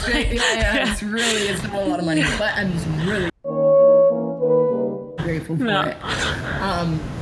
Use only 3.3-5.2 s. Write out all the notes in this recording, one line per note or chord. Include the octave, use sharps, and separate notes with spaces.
D#3 A#3 C#4 C#5
E3 A#3 D#4
E3 A#3 C#4
D#3 A#3 D#4 B4
C#3 G3 A#3 D#4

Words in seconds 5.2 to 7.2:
grateful for No. it. Um,